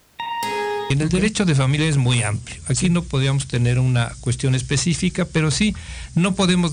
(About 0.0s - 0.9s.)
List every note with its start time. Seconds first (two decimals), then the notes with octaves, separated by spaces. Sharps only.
0.20 A#5
0.43 G#4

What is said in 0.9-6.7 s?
en el okay. derecho de familia es muy amplio. Aquí no podríamos tener una cuestión específica, pero sí no podemos